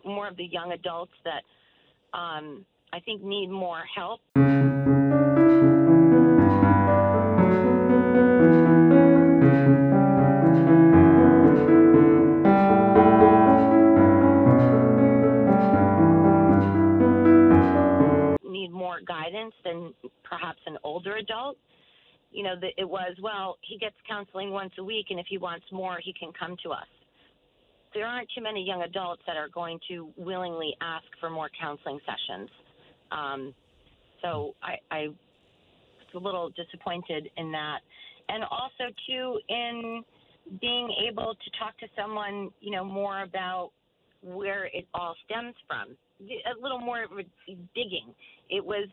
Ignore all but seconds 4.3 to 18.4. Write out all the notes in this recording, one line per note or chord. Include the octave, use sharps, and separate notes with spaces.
C#3
C#3
C#3
D4
E4
C#3
E3
B3
G2
G2
D4
A3
F#3
B3
B3
B3
E3
E3
C#4
C#4
C#3
C#3
G3
C#3
E3
E3
F#2
B3
D3
E4
D3
D3
G3
A2
A2
A2
C#4
E4
G2
C#4
B2
A3
C#4
A3
G3
G2
E3
G3
G2
E4
B3
E4
F#2
D4
D3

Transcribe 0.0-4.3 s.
more of the young adults that um, I think need more help,